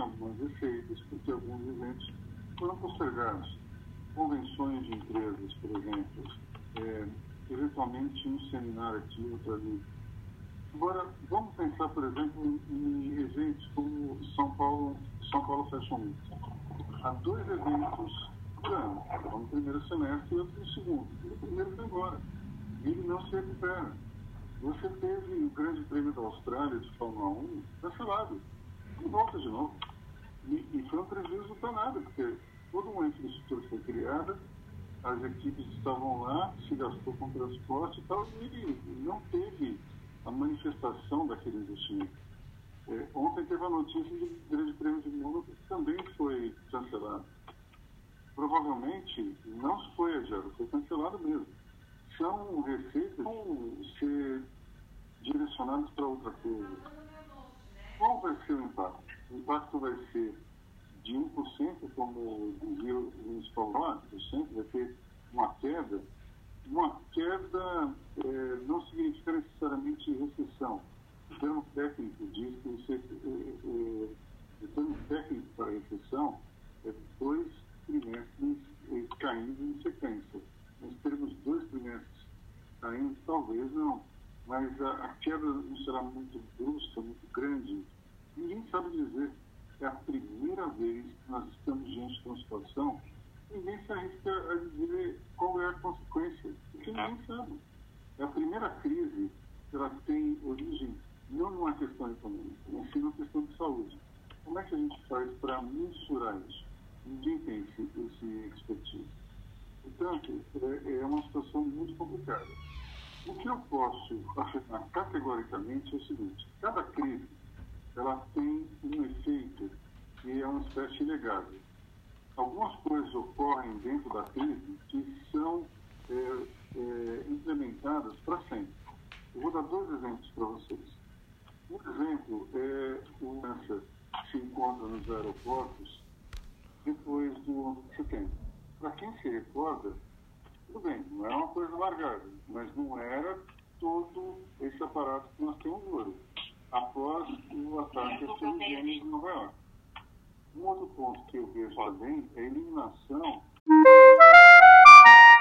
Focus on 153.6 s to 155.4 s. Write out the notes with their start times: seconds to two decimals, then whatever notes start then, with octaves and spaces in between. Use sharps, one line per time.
153.69 D#4
153.85 C5
154.19 E5
154.33 F5
154.61 F#5
154.85 D6
155.05 A#5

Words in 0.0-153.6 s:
algumas receitas, porque alguns eventos foram postergados. Convenções de empresas, por exemplo, é, eventualmente um seminário aqui, outro ali. Agora, vamos pensar, por exemplo, em eventos como São Paulo, São Paulo Fashion Week. Há dois eventos por ano, um no primeiro semestre e outro no segundo. O primeiro foi embora. E ele não se recupera. Você teve o Grande Prêmio da Austrália de Fórmula 1 cancelado. E volta de novo. E, e foi um prejuízo danado, porque toda uma infraestrutura foi criada, as equipes estavam lá, se gastou com transporte e tal, e não teve a manifestação daquele investimento. É, ontem teve a notícia de que Grande Prêmio de Mônaco também foi cancelado. Provavelmente não foi adiado, foi cancelado mesmo. São receitas que vão ser direcionadas para outra coisa. Qual vai ser o impacto? O impacto vai ser de 1%, como dizia o municipal lá, vai ter uma queda, uma queda é, não significa necessariamente recessão. O termo técnico diz que você, é, é, o termo técnico para recessão é dois trimestres é, caindo em sequência. Nós termos dois trimestres caindo, talvez não, mas a, a queda não será muito brusca, muito grande. Ninguém sabe dizer é a primeira vez que nós estamos diante de uma situação, ninguém se arrisca a dizer qual é a consequência, porque ninguém sabe. É a primeira crise que ela tem origem não numa questão econômica, mas sim numa questão de saúde. Como é que a gente faz para mensurar isso? Ninguém tem esse, esse expertise. Portanto, é, é uma situação muito complicada. O que eu posso afirmar categoricamente é o seguinte: cada crise ela tem um efeito que é uma espécie de. Algumas coisas ocorrem dentro da crise que são é, é, implementadas para sempre. Eu vou dar dois exemplos para vocês. Um exemplo é o que se encontra nos aeroportos depois do 11 de setembro. Para quem se recorda, tudo bem, não era uma coisa largada, mas não era todo esse aparato que nós temos hoje após o ataque às Torres Gêmeas em Nova York. Um outro ponto que eu vejo também é a eliminação